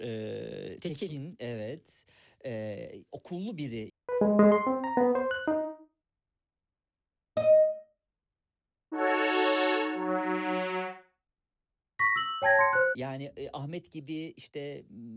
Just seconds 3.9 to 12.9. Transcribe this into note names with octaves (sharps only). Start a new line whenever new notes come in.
B4
G#3
G#3
C6
C4
A#5
B3
C5
F#6
D#4
D#5
D#4 F#4 A4 C#5
F#3
C#6 A#6 B6
E6 F#7
C#5 G5 A5 G#6 A#6
C6 C#7
C5 F#6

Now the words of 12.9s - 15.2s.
Yani e, Ahmet gibi işte